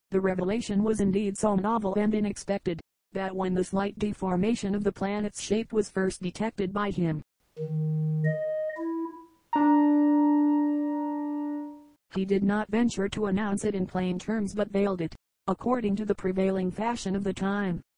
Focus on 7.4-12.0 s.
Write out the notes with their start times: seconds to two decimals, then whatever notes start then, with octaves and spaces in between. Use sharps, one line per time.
7.59 D#3
8.25 D#5
8.78 E4
9.53 D4 A#5